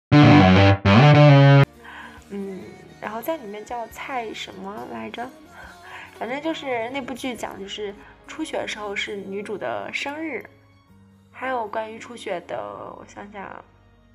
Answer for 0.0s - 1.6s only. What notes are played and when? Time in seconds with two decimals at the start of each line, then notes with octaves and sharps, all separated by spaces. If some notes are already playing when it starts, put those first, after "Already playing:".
0.12 D3
0.22 A#2
0.32 G2
0.42 F#2
0.56 G2
0.85 G2
1.00 D3
1.15 D3
1.29 C#3